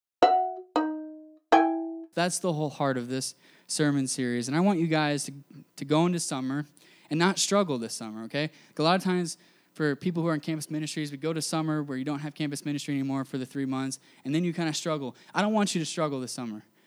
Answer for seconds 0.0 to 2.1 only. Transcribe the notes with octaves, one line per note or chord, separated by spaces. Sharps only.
F#4 E5 F#5
D#4
E4 G5 G#5